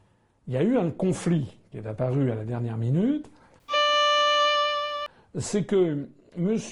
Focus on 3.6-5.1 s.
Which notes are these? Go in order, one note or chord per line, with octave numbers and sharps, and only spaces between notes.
D5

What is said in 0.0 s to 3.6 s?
il y a eu un conflit qui est apparu à la dernière minute.